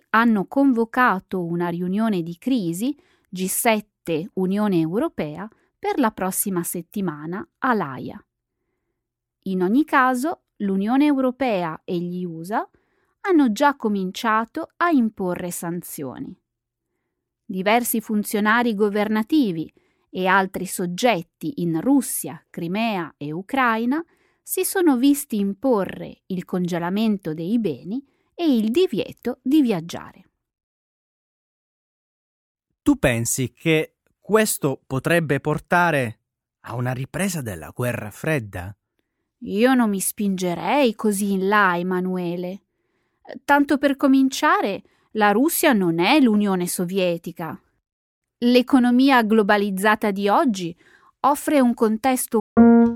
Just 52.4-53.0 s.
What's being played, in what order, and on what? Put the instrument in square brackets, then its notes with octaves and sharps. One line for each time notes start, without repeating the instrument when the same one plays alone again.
[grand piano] A#3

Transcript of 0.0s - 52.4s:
hanno convocato una riunione di crisi G7 Unione Europea per la prossima settimana a L'Aia. In ogni caso, l'Unione Europea e gli USA hanno già cominciato a imporre sanzioni. Diversi funzionari governativi e altri soggetti in Russia, Crimea e Ucraina si sono visti imporre il congelamento dei beni e il divieto di viaggiare. Tu pensi che questo potrebbe portare a una ripresa della guerra fredda? Io non mi spingerei così in là, Emanuele. Tanto per cominciare, La Russia non è l'Unione Sovietica. L'economia globalizzata di oggi offre un contesto